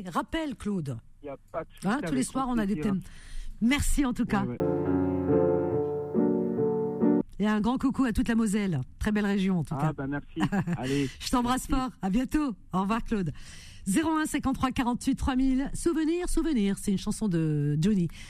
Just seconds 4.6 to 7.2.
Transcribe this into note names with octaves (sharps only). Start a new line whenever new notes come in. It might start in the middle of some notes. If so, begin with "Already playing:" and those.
Already playing: F#2 D3 F3
F#2
D3 F3
D3
F#3 A#3 D4
D3
F#3 A#3 D4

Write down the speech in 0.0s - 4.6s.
Rappelle, Claude. Y a pas de hein, tous les soirs, on a des thèmes. Merci en tout cas.